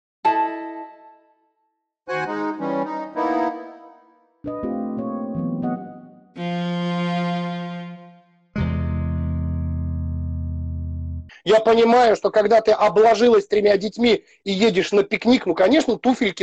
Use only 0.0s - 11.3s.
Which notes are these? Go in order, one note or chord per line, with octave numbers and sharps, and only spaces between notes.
E4 A4 D#5 A5
D#2 F#4 C5 F#5 G#5 F#6
G#3 D#4
E3 G3 C#4
D#4
A#3 B3 D#4 E4
D4 B4 D#5
A3 C4 F4 G4
A#3 G4 C#5
E3 F#3 B3
B3 G4 D#5 F#5
F3 F4
E2 C3 G#3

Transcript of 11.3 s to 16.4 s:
Я понимаю, что когда ты обложилась тремя детьми и едешь на пикник, ну, конечно, туфельки,